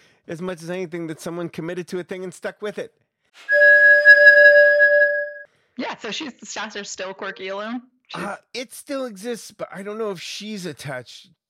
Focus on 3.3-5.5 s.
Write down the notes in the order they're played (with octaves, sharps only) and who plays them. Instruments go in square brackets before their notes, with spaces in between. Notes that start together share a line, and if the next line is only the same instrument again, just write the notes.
[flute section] D5 G#6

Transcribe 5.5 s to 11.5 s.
Yeah. So she's Sasha's still quirky alone. Uh, it still exists, but I don't know if she's attached